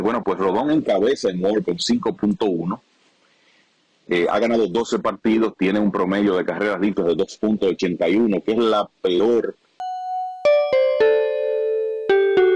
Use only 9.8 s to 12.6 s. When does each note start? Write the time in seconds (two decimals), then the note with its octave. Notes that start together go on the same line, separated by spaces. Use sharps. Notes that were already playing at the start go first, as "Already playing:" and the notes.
Already playing: F#5
10.45 D5
10.73 C5
11.00 A4
12.09 G4
12.37 F#4